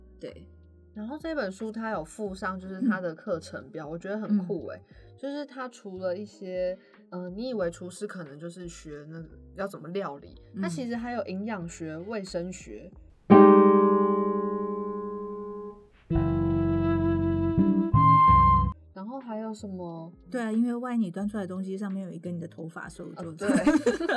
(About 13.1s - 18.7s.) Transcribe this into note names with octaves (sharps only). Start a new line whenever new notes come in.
G3 G#3 D#4 G4
F#1 E3 E4
F#3 G3 D4
A2 D#3 C#4 C6
C2 F#2 E3